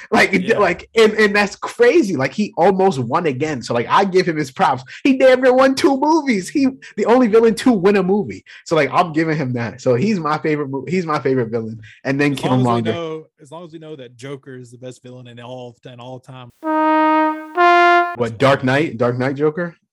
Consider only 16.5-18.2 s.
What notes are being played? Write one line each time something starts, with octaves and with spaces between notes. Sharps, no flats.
D#4
F4